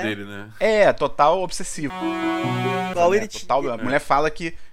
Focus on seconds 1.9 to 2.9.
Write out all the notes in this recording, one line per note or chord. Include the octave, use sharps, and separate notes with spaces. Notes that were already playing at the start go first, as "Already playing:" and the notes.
Already playing: F#3
E4
E4
B2
G4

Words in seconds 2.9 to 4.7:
Igual né? ele total, tinha- A mulher fala que.